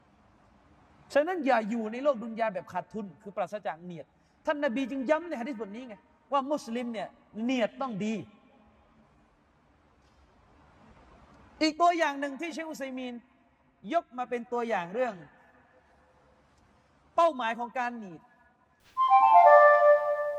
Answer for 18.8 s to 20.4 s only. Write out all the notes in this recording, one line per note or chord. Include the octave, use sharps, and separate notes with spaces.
C6
G5
A5
F5
D5